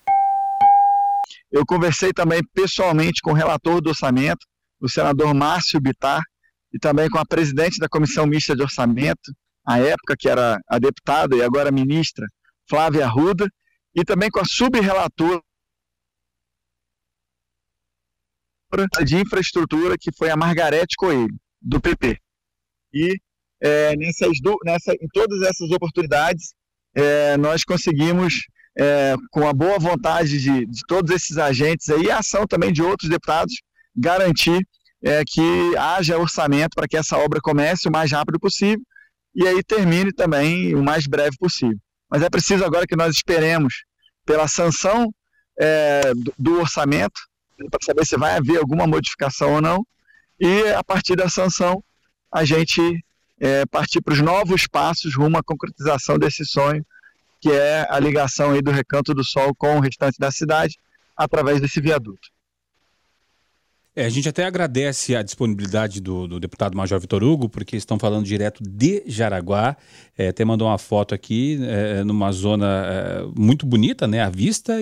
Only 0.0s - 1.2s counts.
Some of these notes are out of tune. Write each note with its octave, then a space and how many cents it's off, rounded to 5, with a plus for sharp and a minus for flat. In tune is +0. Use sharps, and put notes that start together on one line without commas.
G5 +10
G5 +45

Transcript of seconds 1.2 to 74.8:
Eu conversei também pessoalmente com o relator do orçamento, o senador Márcio Bitar, e também com a presidente da Comissão Mista de Orçamento, à época que era a deputada e agora ministra, Flávia Arruda, e também com a subrelatora de infraestrutura, que foi a Margarete Coelho, do PP. E é, nessas, nessa, em todas essas oportunidades, é, nós conseguimos, é, com a boa vontade de, de, todos esses agentes aí, e a ação também de outros deputados, garantir é, que haja orçamento para que essa obra comece o mais rápido possível e aí termine também o mais breve possível. Mas é preciso agora que nós esperemos pela sanção é, do, do orçamento, para saber se vai haver alguma modificação ou não, e a partir da sanção a gente é, partir para os novos passos rumo à concretização desse sonho, que é a ligação aí do Recanto do Sol com o restante da cidade, através desse viaduto. É, a gente até agradece a disponibilidade do, do, deputado Major Vitor Hugo, porque estão falando direto de Jaraguá. É, até mandou uma foto aqui, é, numa zona é, muito bonita, né, à vista,